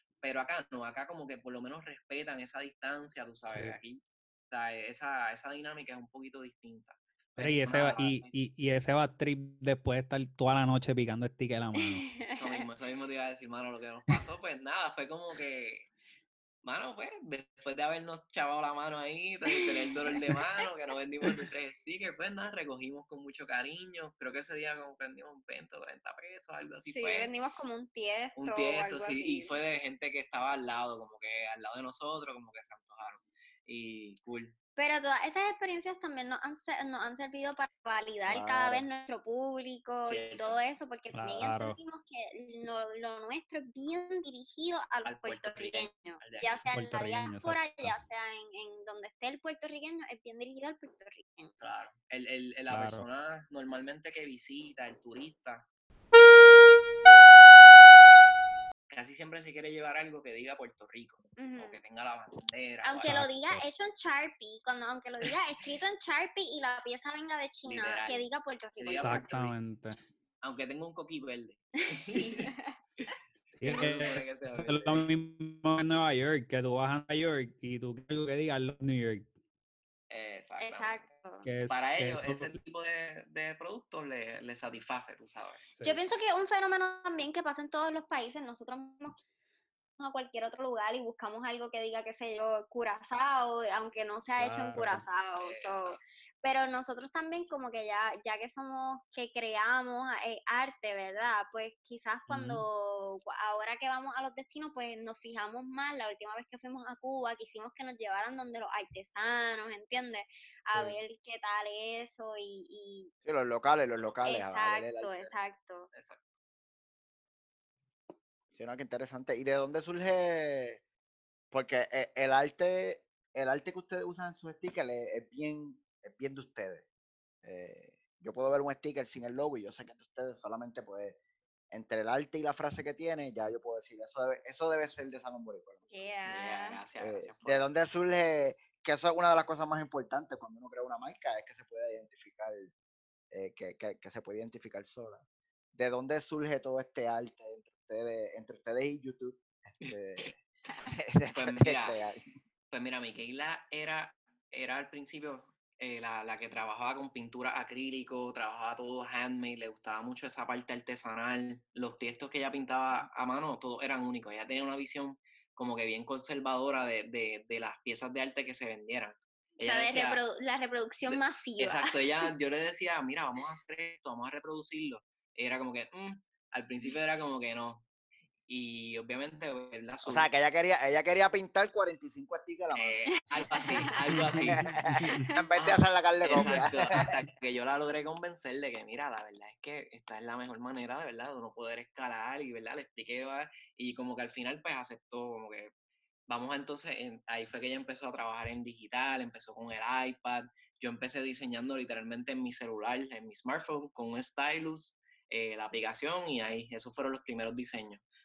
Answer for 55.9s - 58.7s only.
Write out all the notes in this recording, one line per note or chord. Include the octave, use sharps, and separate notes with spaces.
A#4
F#5